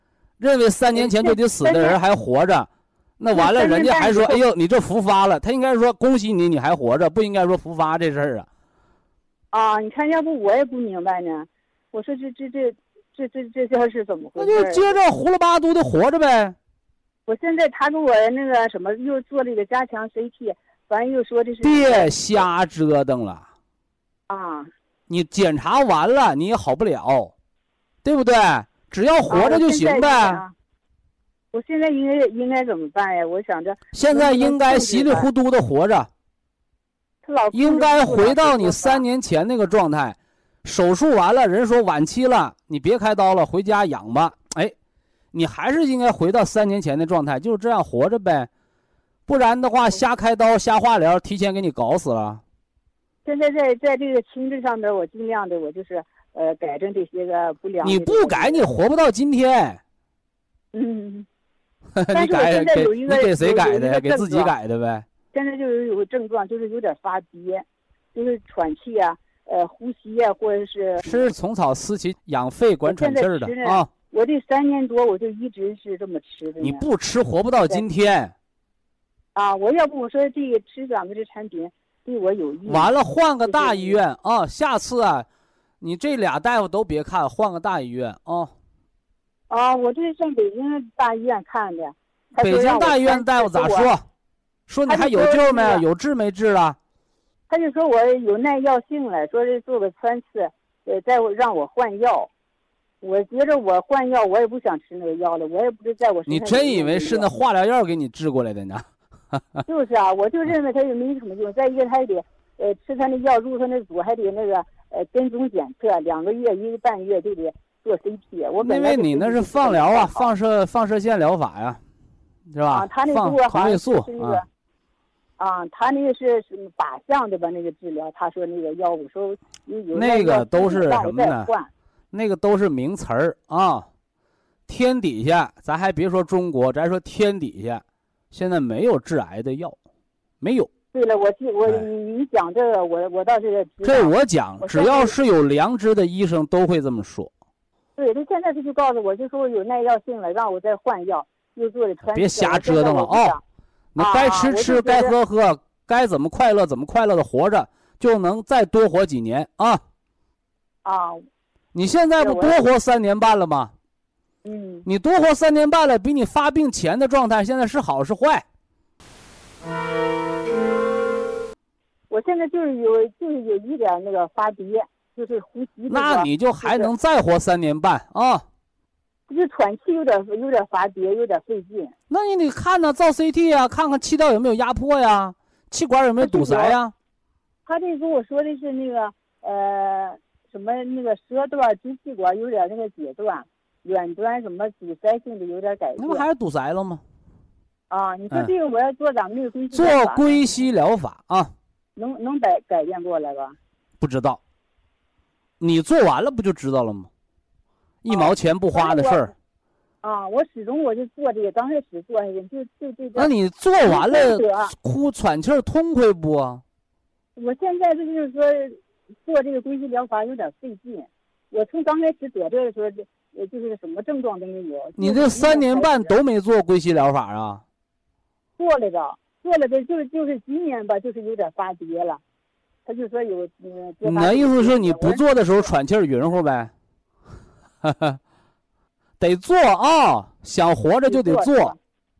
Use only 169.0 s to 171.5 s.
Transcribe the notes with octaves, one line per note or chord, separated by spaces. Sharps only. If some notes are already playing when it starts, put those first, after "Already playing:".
E3 A#4
A3 C4 A#4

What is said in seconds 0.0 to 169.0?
认为三年前就得死的人还活着，那完了，人家还说，哎呦，你这复发了，他应该说恭喜你，你还活着，不应该说复发这事儿啊。啊，你看，要不我也不明白呢。我说这这这这这这这是怎么回事？那就接着胡了八嘟的活着呗。我现在他给我那个什么又做了一个加强 CT，反正又说的是别瞎折腾了，啊，你检查完了你也好不了，对不对？只要活着就行呗。我现在应该应该怎么办呀？我想着现在应该稀里糊涂的活着，应该回到你三年前那个状态。手术完了，人说晚期了，你别开刀了，回家养吧。哎。你还是应该回到三年前的状态，就是这样活着呗，不然的话，瞎开刀、瞎化疗，提前给你搞死了。现在在在这个情志上面，我尽量的，我就是呃改正这些个不良。你不改，你活不到今天。嗯。你改给你给谁改的呀？给自己改的呗。现在就是有个症状，就是有点发憋，就是喘气啊，呃，呼吸啊，或者是。吃虫草思琪养肺管喘气儿的啊。我这三年多，我就一直是这么吃的。你不吃活不到今天。啊，我要不我说这个吃咱们这产品对我有益。完了，换个大医院啊！下次啊，你这俩大夫都别看，换个大医院啊。啊，我这是上北京大医院看的。北京大医院大夫咋说？说你还有救没？有治没治了？他就说我有耐药性了，说是做个穿刺，呃，再让我换药。我觉着我换药，我也不想吃那个药了，我也不知在我身上你真以为是那那化疗药给你治过来的呢？就是啊，我就认为他也没什么用。再一个，他还得呃吃他那药，入他那组，还得那个 呃跟踪检测，两个月一个半月就得做 CT。我本因为你那是放疗啊，放射放射线疗法呀，是吧？啊，他那放个好像同位素是那个啊，啊，他那个是什么靶向的吧？那个治疗，他说那个药物说那个都是什么呢那个都是名词儿啊。天底下，咱还别说中国，咱说天底下，现在没有治癌的药，没有。对了，我记我哎你你讲这个，我我倒是。这我讲，只要是有良知的医生都会这么说。对他现在他就告诉我，就说我有耐药性了，让我再换药，又做的穿刺。别瞎折腾了啊该吃吃，该喝喝，该怎么快乐怎么快乐的活着，就能再多活几年啊！啊，你现在不多活三年半了吗？嗯，你多活三年半了，比你发病前的状态现在是好是坏？